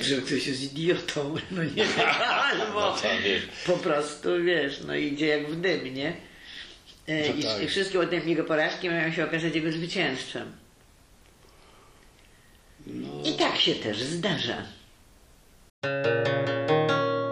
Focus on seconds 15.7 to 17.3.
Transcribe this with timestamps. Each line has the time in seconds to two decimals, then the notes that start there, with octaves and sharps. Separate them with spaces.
15.83 C#3
16.04 A#2
16.25 C#3
16.47 C#3
16.68 D#3
16.89 C#4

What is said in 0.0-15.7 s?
że ktoś jest idiotą, no nie wiem, albo No to wiesz. po prostu, wiesz, no idzie jak w dym, nie? E, No I, tak. I wszystkie potem jego porażki mają się okazać jego zwycięstwem. I tak się też zdarza.